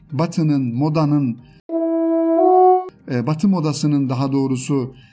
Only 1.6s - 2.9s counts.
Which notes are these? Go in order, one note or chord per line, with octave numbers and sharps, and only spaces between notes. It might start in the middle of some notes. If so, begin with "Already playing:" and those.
E4
F#4